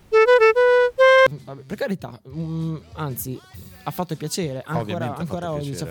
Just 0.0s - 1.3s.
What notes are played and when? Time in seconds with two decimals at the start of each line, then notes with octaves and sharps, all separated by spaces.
0.12 A4
0.27 B4
0.40 A4
0.55 B4
0.99 C5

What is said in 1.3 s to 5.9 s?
Vabbè, per carità, mm, anzi, ha fatto piacere, ancora, ancora fatto oggi ci piacere.